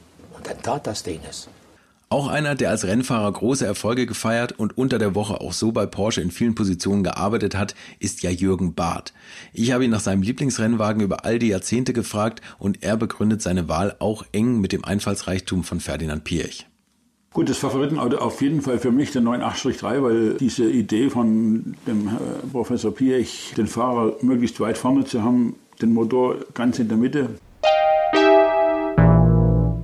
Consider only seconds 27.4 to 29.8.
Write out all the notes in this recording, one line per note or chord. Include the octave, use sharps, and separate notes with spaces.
D#5 F5 G5
D#4 G4 E5 G#5
A#1 A#2 E3